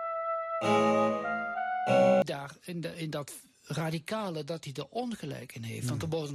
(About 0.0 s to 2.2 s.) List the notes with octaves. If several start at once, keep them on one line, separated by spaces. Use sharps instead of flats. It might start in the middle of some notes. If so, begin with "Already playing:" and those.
Already playing: E5
A2 E3 G#3 D#5
D#5
F5
F#5
C2 B2 F#3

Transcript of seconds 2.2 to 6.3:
daar in, de, in dat radicale, dat hij er ongelijk in heeft. Want er worden